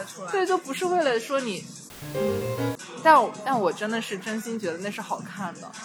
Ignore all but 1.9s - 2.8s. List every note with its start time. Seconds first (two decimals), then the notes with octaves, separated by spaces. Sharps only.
2.02 D3
2.15 G#3 A#3 G4 C5
2.29 G2 A#3
2.40 A#2 C5
2.57 A#2 C#4 A#4 B4 D#5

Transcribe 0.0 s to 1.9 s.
对，就不是为了说你。